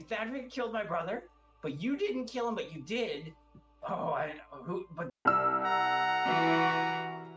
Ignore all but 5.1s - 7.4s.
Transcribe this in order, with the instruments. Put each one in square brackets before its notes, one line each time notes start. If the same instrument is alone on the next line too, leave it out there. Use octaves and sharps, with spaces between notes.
[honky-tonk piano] C2 E6
[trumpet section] F#5 A#5
[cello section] E3 F#4